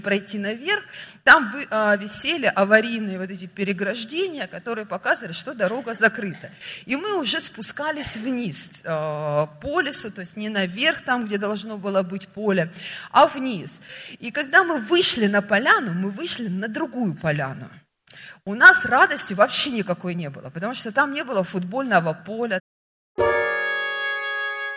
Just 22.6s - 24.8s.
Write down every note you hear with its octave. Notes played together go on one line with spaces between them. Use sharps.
F#4 G#4 A#4 C#5 D5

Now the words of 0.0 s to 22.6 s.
пройти наверх, там а, висели аварийные вот эти переграждения, которые показывали, что дорога закрыта. И мы уже спускались вниз а, по лесу, то есть не наверх, там, где должно было быть поле, а вниз. И когда мы вышли на поляну, мы вышли на другую поляну. У нас радости вообще никакой не было, потому что там не было футбольного поля,